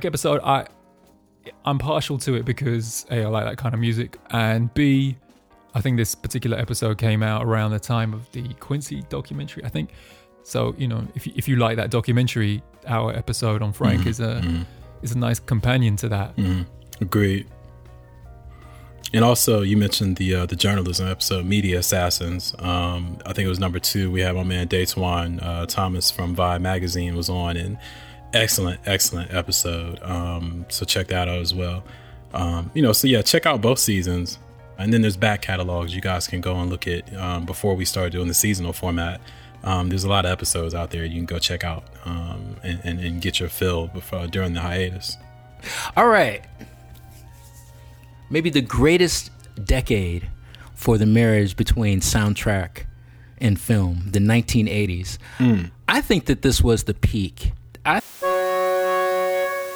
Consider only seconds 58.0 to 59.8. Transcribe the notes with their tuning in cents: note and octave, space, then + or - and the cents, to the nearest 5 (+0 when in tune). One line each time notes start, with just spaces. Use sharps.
F#4 +0 C#5 +0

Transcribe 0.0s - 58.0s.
episode, I I'm partial to it because a I like that kind of music, and b I think this particular episode came out around the time of the Quincy documentary. I think so. You know, if you, if you like that documentary, our episode on Frank Mm-hmm. is a is a nice companion to that. Agreed. And also, you mentioned the uh, the journalism episode, Media Assassins. Um, I think it was number two. We had my man Daytwan uh, Thomas from Vibe Magazine was on, and excellent, excellent episode. Um, so check that out as well. Um, you know, so yeah, check out both seasons, and then there's back catalogs you guys can go and look at um, before we start doing the seasonal format. Um, there's a lot of episodes out there you can go check out um, and, and, and get your fill before during the hiatus. All right. Maybe the greatest decade for the marriage between soundtrack and film, the 1980s. I think that this was the peak. I